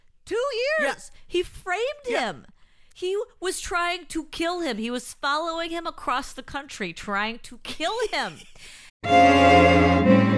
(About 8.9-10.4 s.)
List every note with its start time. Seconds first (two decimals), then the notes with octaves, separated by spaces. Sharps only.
9.07 F2 C#4 D4 G#4 C5 F5
10.04 A2 G3 C4 C#4 C5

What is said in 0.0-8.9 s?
2 years. He framed him. He was trying to kill him. He was following him across the country trying to kill him.